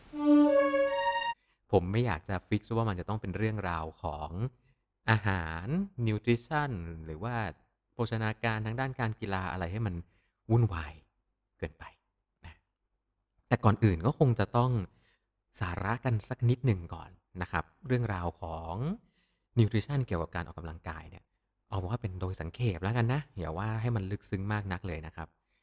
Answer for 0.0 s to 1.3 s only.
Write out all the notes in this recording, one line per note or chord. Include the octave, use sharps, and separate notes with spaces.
D4
C#5
A#5